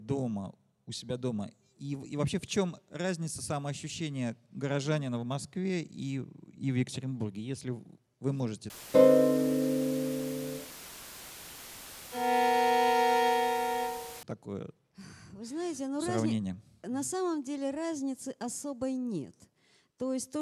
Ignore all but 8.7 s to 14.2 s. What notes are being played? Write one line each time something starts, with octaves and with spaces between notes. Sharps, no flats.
D3 C4 D#4 B4 C5
B3 A#4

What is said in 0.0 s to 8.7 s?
дома, у себя дома? И, и вообще в чем разница самоощущения горожанина в Москве и, и в Екатеринбурге, если вы можете